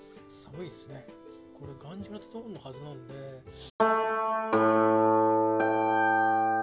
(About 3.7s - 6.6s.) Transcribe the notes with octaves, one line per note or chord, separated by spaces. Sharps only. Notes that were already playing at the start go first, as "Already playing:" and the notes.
A3
A2
G5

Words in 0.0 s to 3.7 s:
寒いですね。これ頑丈な建物のはずなんで